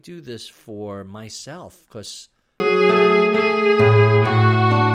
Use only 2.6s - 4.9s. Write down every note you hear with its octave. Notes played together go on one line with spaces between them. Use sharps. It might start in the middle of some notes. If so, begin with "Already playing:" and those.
Already playing: F#3 G#4
A3
A3 G#4
A2
A2 F#4
D4